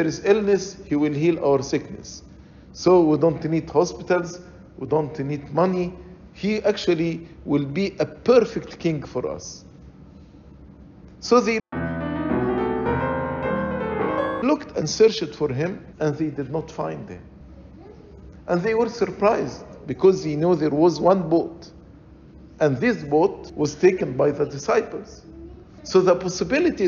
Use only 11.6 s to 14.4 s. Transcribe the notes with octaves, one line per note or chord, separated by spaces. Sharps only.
E2 C3 E3
D4
D#4
C2 B2 G#3 B3 F4
F#4
G4
A4
F#1 E2 C3 A#4
C5
E1 D#2 D#3 G3 C5
B4
A4
G#4
G#1 F#2 D#3 G4
C5
C#5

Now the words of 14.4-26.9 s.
looked and searched for him, and they did not find him. And they were surprised because they knew there was one boat. And this boat was taken by the disciples. So the possibility